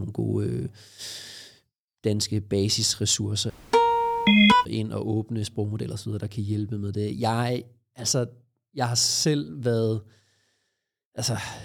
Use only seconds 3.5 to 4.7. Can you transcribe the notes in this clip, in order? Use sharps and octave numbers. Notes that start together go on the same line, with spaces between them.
A#4
G#3
B4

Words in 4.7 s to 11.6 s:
ind og åbne sprogmodeller og så videre, der kan hjælpe med det. Jeg, altså, jeg har selv været, altså,